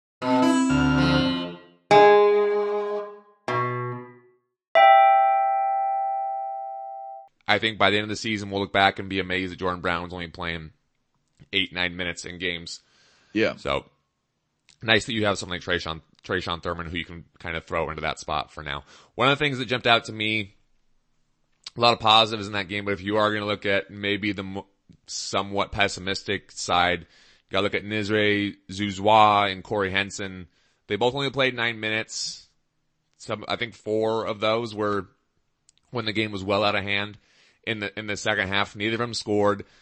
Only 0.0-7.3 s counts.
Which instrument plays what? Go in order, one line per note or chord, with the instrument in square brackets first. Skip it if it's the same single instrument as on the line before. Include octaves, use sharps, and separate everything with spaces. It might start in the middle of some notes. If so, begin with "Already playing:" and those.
[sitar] B2 [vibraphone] C4
[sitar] E4
[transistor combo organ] D2 F6
[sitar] F2 F3
[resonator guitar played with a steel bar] G#3
B2
[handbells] E5 G5